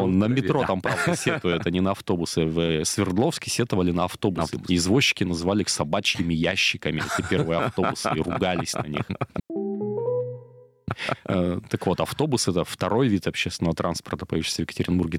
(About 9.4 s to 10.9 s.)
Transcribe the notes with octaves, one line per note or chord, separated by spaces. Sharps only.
E4
G#3 G4
B2 G#4
A#4
B2 B4